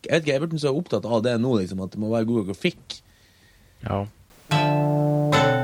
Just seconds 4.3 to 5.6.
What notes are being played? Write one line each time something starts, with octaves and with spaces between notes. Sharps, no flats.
D3 F3 E5
B2 C4 A4 C#5 F#5 E6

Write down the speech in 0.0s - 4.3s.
Jeg vet ikke, jeg er blitt så opptatt av det nå, liksom, at det må være god grafikk. ja.